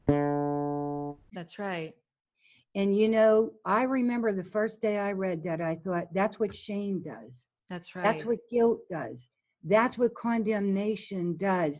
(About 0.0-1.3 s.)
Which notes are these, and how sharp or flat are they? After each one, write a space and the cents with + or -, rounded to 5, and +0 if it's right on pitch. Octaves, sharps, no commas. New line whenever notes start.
D3 -25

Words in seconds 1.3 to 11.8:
That's right. And you know, I remember the first day I read that, I thought that's what shame does. That's right. That's what guilt does. That's what condemnation does.